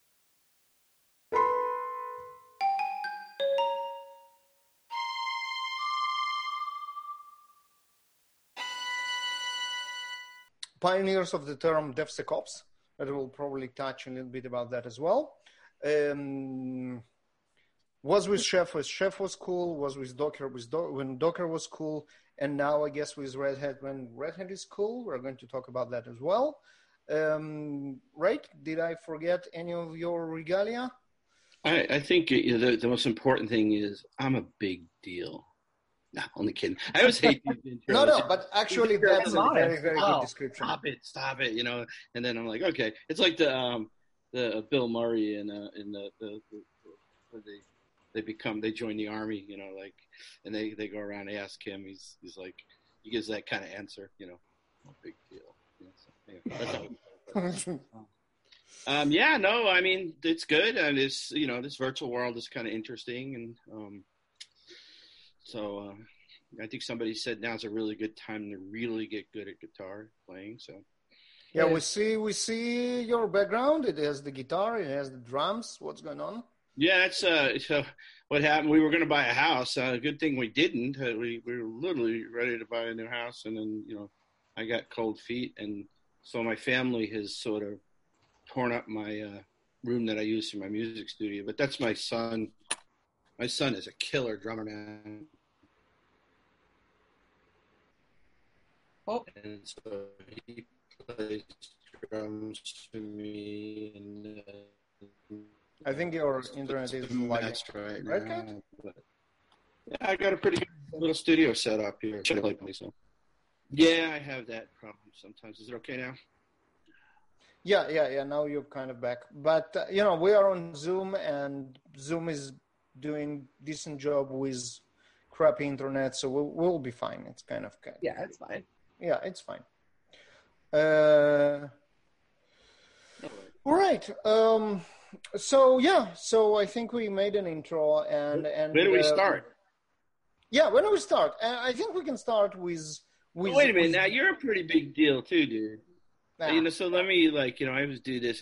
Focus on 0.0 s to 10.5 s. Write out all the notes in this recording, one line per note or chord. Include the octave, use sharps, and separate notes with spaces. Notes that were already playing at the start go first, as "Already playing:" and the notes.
A4 B4 B5 C6
G5
G#5
G6
C#5
A#5
A#5 C6
D6
B5 F#6